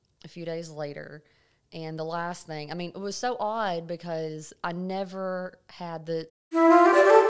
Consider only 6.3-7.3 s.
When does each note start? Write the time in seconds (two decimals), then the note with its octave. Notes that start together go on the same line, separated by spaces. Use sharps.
6.53 E4
6.69 F4
6.86 G4
6.94 D5
7.04 G4
7.10 A4